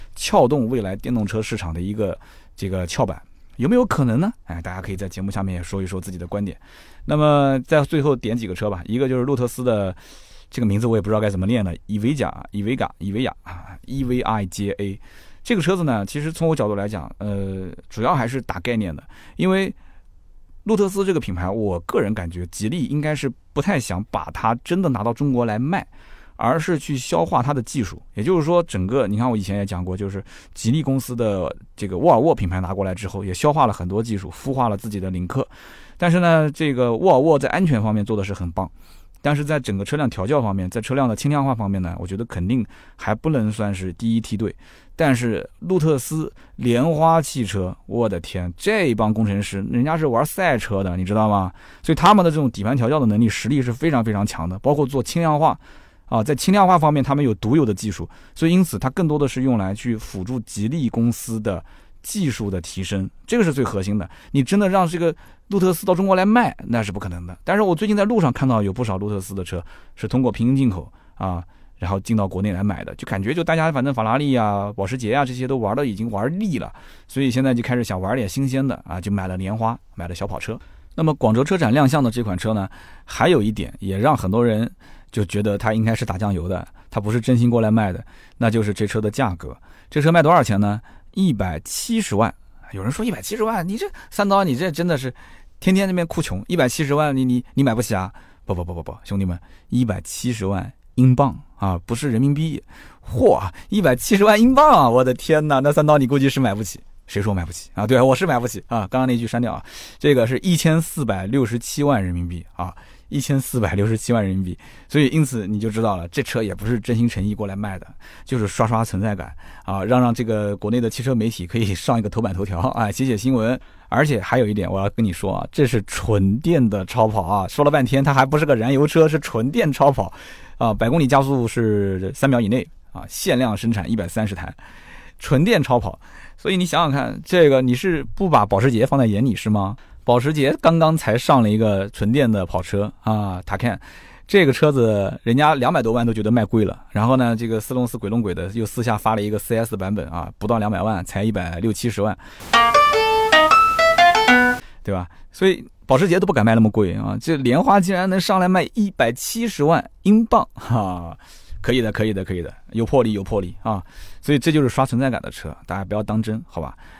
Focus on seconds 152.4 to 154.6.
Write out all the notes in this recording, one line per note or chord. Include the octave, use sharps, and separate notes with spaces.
A#3
D5
A4
D#4
E6
E5
F4
A4
B3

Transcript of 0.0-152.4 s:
撬动未来电动车市场的一个这个翘板？有没有可能呢？哎，大家可以在节目下面也说一说自己的观点。那么在最后点几个车吧，一个就是路特斯的 这个名字我也不知道该怎么念了，伊维加、伊维嘎、伊维亚啊，E V I J A。这个车子呢，其实从我角度来讲，呃，主要还是打概念的，因为路特斯这个品牌，我个人感觉吉利应该是不太想把它真的拿到中国来卖。而是去消化它的技术，也就是说，整个你看，我以前也讲过，就是吉利公司的这个沃尔沃品牌拿过来之后，也消化了很多技术，孵化了自己的领克。但是呢，这个沃尔沃在安全方面做的是很棒，但是在整个车辆调教方面，在车辆的轻量化方面呢，我觉得肯定还不能算是第一梯队。但是路特斯、莲花汽车，我的天，这一帮工程师，人家是玩赛车的，你知道吗？所以他们的这种底盘调教的能力、实力是非常非常强的，包括做轻量化。啊，在轻量化方面，他们有独有的技术，所以因此它更多的是用来去辅助吉利公司的技术的提升，这个是最核心的。你真的让这个路特斯到中国来卖，那是不可能的。但是我最近在路上看到有不少路特斯的车是通过平行进口啊，然后进到国内来买的，就感觉就大家反正法拉利啊、保时捷啊这些都玩的已经玩腻了，所以现在就开始想玩点新鲜的啊，就买了莲花，买了小跑车。那么广州车展亮相的这款车呢，还有一点也让很多人。就觉得它应该是打酱油的，它不是真心过来卖的，那就是这车的价格。这车卖多少钱呢？一百七十万。有人说一百七十万，你这三刀，你这真的是天天那边哭穷。一百七十万，你你你买不起啊？不不不不不，兄弟们，一百七十万英镑啊，不是人民币。嚯，一百七十万英镑啊！我的天哪，那三刀你估计是买不起。谁说买不起啊？对，我是买不起啊。刚刚那句删掉啊。这个是一千四百六十七万人民币啊。一千四百六十七万人民币，所以因此你就知道了，这车也不是真心诚意过来卖的，就是刷刷存在感啊，让让这个国内的汽车媒体可以上一个头版头条 啊，写写新闻。而且还有一点我要跟你说啊，这是纯电的超跑啊，说了半天它还不是个燃油车，是纯电超跑啊，百公里加速是三秒以内啊，限量生产一百三十台，纯电超跑。所以你想想看，这个你是不把保时捷放在眼里是吗？保时捷刚刚才上了一个纯电的跑车啊，塔看这个车子人家两百多万都觉得卖贵了。然后呢，这个斯隆斯鬼弄鬼的又私下发了一个 CS 版本啊，不到两百万，才一百六七十万，